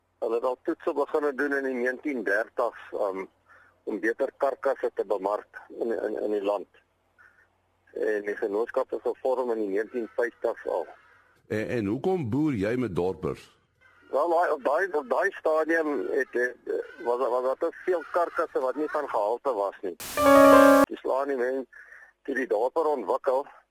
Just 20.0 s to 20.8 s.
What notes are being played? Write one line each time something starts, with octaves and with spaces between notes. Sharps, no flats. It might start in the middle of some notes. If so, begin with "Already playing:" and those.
C#4 D5
C#5
D#5
D5
C5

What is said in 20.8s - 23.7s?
Dis slaan nie men die die dorpe ontwikkel